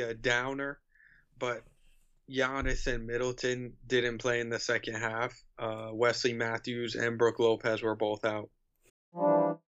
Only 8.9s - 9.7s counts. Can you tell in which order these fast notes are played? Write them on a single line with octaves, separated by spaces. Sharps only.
F3 G3 D4 E3